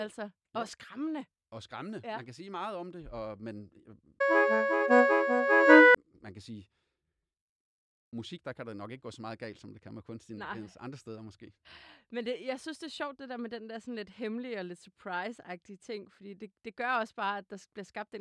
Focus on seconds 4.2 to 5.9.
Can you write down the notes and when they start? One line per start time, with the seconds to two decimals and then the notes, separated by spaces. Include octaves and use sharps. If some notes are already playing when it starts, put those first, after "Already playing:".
Already playing: C#5
4.30 E4 G#4
4.50 A3
4.70 E4 G#4
4.90 B3 C#5
5.09 E4 G#4
5.29 B3
5.49 E4 G#4
5.68 D#4 B4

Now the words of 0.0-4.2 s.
Altså, og Jo. skræmmende. og skræmmende. Ja. Man kan sige meget om det, og, men øh,